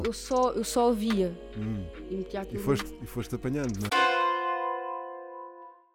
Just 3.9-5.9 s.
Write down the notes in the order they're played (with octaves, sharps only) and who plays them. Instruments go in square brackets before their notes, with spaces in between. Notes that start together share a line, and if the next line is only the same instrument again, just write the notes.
[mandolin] F4 B4 C5 F#5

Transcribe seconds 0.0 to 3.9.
Eu só, eu só ouvia. Hum. E E, foste, e foste apanhando, não é?